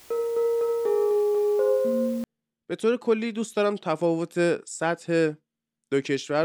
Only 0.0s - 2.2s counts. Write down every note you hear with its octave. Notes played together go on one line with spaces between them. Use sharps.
A#4
A#4
A#4
G#4
G#4
G#4
C5
A#3